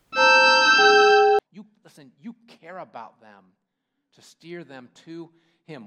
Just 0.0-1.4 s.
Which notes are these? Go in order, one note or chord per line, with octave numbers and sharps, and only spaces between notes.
C5 A5 A#5 E6 G6
G#4 G5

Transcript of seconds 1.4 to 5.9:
You listen, you care about them to steer them to him.